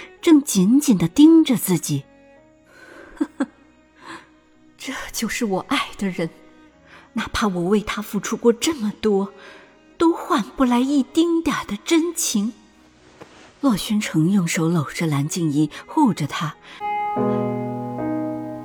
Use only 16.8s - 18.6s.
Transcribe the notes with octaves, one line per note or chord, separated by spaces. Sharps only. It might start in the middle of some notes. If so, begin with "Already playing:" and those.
Already playing: G#4
B2 G#3 B3
D#4